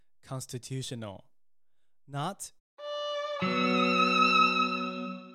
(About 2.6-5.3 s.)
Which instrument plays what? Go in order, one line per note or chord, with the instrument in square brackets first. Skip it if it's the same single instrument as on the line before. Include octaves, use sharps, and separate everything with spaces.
[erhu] D5
[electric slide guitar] F#3 B3 [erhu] E6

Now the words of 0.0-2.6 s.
constitutional。not